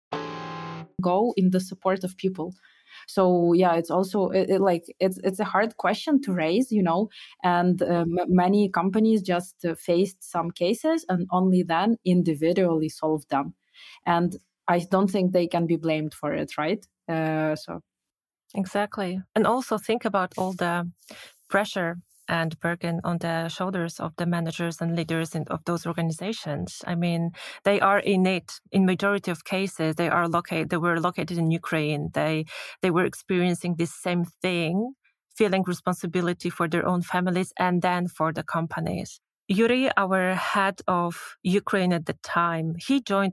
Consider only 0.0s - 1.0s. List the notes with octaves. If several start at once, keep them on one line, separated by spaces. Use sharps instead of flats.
D3 E3 F#3 G4 G#4 C5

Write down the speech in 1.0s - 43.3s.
go in the support of people. So yeah it's also it, it, like it's it's a hard question to raise you know and uh, many companies just uh, faced some cases and only then individually solved them. And i don't think they can be blamed for it right? Uh, so. Exactly. And also think about all the pressure and burden on the shoulders of the managers and leaders in, of those organizations. I mean, they are in it. In majority of cases, they are located. They were located in Ukraine. They they were experiencing this same thing, feeling responsibility for their own families and then for the companies. Yuri, our head of Ukraine at the time, he joined